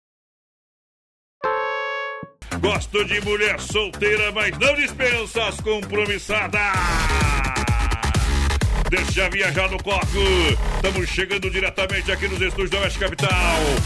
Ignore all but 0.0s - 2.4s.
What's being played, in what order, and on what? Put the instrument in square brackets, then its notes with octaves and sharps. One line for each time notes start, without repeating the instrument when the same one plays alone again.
[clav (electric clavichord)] A4 C5 [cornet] C#5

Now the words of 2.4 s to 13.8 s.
Gosto de mulher solteira, mas não dispensa as compromissadas. Deixa viajar no coco. Estamos chegando diretamente aqui nos estúdios da Oeste Capital.